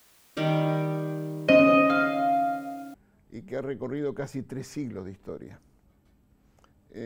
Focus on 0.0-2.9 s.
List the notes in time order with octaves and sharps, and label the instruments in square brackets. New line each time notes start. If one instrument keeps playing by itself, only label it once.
[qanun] D#3 G3 G4
[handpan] C#4 C5 [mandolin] D#5
[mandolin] F5